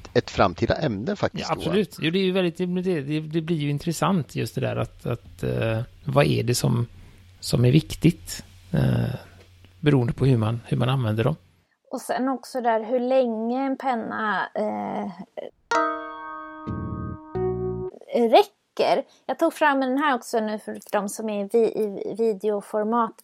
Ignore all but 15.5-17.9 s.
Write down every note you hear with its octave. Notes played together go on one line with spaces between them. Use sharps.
D#4 A#4 E5 C#6
E1 F#2 A2
A#1 F#4